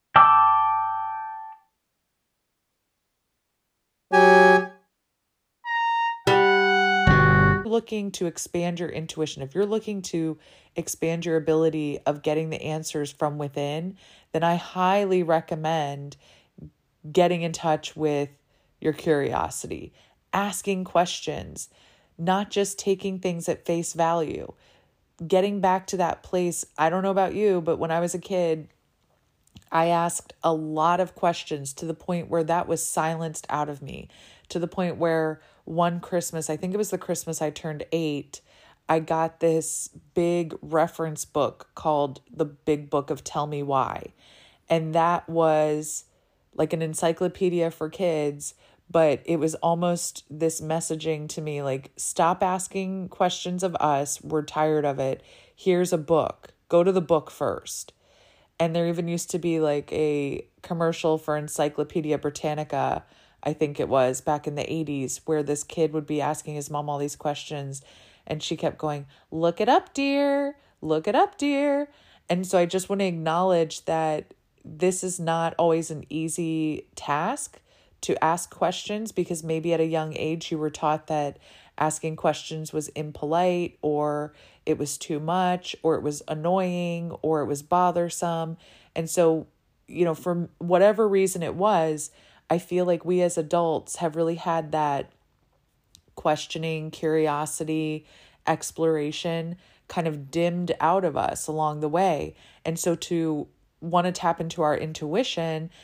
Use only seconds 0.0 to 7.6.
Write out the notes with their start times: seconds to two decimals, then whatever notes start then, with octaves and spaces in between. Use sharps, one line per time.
0.16 G5 A5 D6 E6
4.13 F#3 G4 G#5
5.66 A#5
6.27 G3 F#5
7.07 G1 B2 F#4